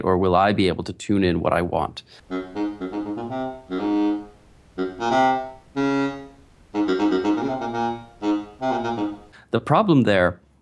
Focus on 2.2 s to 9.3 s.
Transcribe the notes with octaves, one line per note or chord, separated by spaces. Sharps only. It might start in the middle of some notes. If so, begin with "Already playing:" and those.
F#2
G#2
F#2
G#2
G#2
A#2
C3
F#2
G#2
F#2
A#2
C3
C#3
G#2
F#2
G#2
F#2
G#2
A#2
C#3
C3
A#2
A#2
G#2
C3
A#2
A#2
G#2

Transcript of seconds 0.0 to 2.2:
Or will I be able to tune in what I want?